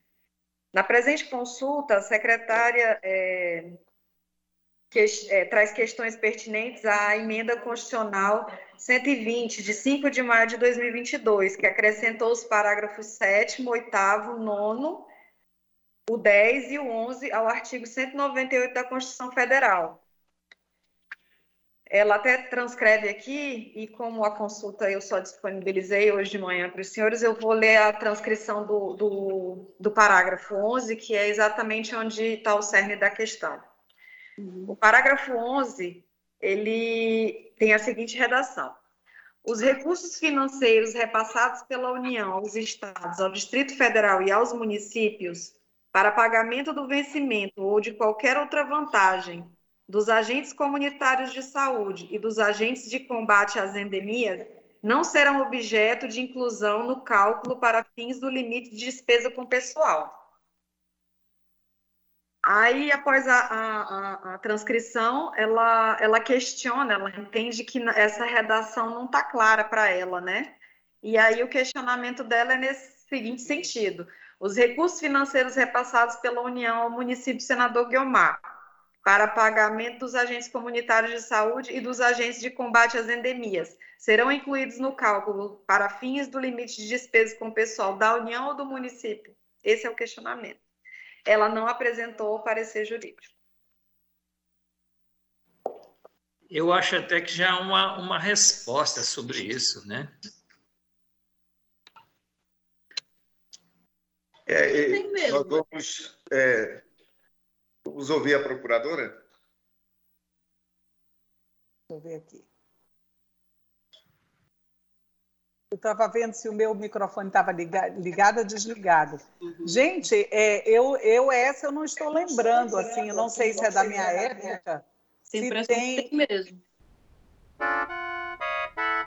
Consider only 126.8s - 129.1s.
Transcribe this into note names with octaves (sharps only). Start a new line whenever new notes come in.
C#4 D4 F4 A4 D5
F4 F#5
C#5 D#5 F5 B5 D#6
E4 A4 E5 F#5 B5